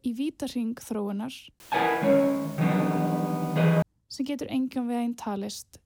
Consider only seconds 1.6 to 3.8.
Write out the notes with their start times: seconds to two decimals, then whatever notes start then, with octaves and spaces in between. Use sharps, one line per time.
1.72 E4 A#4 B4 F#5 G#5 A5
2.01 D#3 G#3 C#4 C#5
2.58 D#3 E3 F#3 G3 B3 D4
3.56 E3 F3 G#4 B4 C5 D#5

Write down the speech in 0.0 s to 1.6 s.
í vítarhing þróunar